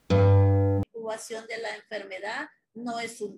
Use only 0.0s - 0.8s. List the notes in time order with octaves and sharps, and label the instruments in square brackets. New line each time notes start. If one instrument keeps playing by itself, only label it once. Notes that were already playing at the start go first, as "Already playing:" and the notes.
[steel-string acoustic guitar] G2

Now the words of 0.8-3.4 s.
incubación de la enfermedad no es un